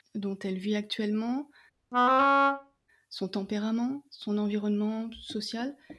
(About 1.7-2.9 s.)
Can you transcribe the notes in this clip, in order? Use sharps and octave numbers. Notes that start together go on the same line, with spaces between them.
B3
C4
C#4